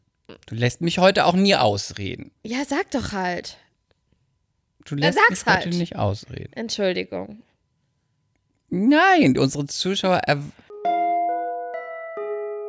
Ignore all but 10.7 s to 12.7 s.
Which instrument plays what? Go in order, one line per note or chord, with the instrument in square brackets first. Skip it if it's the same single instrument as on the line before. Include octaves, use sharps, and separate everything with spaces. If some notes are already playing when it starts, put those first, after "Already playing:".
Already playing: [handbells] G#4
[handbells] E4 [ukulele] F5
[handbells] B4
E5
G#4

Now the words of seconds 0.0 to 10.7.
Du lässt mich heute auch nie ausreden. ja, sag doch halt. Du lässt sag's mich heute halt. nicht ausreden. Entschuldigung. Nein, unsere Zuschauer, er,